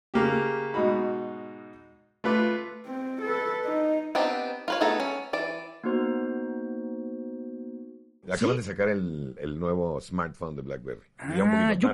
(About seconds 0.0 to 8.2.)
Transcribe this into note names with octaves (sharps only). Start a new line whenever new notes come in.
C#3 A#3 G4
G#2 B2 D#4 F#4 B5
A3 F4 B4 D6
C4
A4 B4
D#4
B3 C4 D4 D#4 G4
F4 B4 C#5
A3 B3 G#4 A4 A#5
C#4
E3 D5
A#3 B3 D#4 F#4 C5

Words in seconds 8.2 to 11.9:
Acaban ¿Sí? de sacar el, el nuevo smartphone de BlackBerry. Ah, yo tarde.